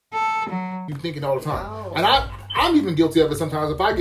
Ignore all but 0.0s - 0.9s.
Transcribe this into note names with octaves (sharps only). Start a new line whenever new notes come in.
A4
F#3